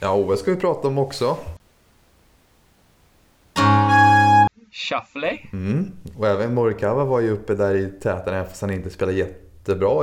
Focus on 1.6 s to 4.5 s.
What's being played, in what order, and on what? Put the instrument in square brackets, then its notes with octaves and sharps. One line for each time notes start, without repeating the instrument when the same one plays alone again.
[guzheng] G#2 C#4 A#5
[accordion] G#5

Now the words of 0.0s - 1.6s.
Ja, OS ska vi prata om också.